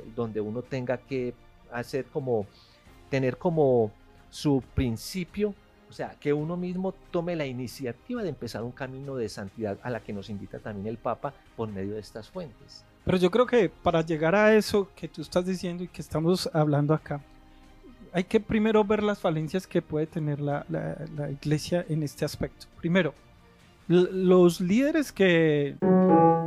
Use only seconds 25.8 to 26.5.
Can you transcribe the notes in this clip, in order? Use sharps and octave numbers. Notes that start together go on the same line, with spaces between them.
F#3
E3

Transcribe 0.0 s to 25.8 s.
donde uno tenga que hacer como tener como su principio, o sea, que uno mismo tome la iniciativa de empezar un camino de santidad a la que nos invita también el Papa por medio de estas fuentes. Pero yo creo que para llegar a eso que tú estás diciendo y que estamos hablando acá, hay que primero ver las falencias que puede tener la, iglesia en este aspecto. Primero, los líderes que